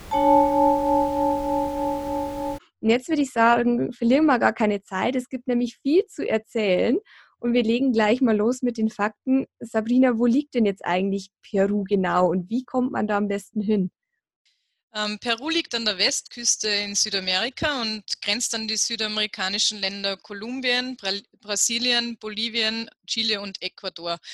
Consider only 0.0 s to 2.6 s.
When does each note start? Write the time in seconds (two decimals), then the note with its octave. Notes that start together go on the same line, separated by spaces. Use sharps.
0.11 D4 C#5 G#5 A5